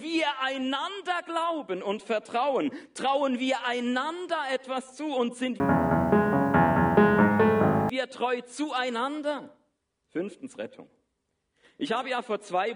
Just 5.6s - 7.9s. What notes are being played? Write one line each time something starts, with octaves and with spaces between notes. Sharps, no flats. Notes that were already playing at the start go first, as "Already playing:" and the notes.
Already playing: C#3 G#3
E2
E2
G#3
C#3
E2
E2
G#3
G#2
A3
G#1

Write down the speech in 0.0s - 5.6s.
wir einander glauben und vertrauen? Trauen wir einander etwas zu und sind